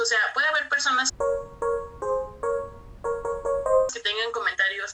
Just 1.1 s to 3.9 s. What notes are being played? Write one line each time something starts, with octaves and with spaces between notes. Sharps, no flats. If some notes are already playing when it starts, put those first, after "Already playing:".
A#4 C#5
A#4 C#5
G#4 C5
A#4 C#5
A#4 C#5
A#4 C#5
A#4 C#5
C5 D#5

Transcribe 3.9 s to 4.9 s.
que tengan comentarios